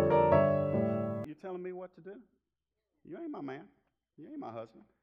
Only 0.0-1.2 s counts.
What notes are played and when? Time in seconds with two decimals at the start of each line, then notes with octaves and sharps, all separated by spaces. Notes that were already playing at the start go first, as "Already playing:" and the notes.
Already playing: F2 D3 G3 A4 C#5
0.10 A#4 D5
0.31 G2 D3 G3 C#5 E5
0.73 A2 G3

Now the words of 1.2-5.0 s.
you're telling me what to do? You ain't my man. You ain't my husband.